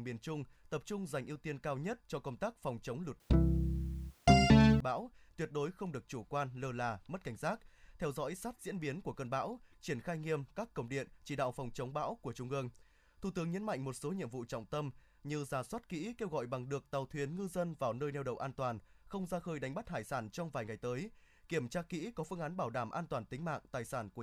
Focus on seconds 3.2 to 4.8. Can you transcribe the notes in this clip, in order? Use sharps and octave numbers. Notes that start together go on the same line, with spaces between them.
C2 E3
C#2 C3 G3 F5
C#2 C#3 A3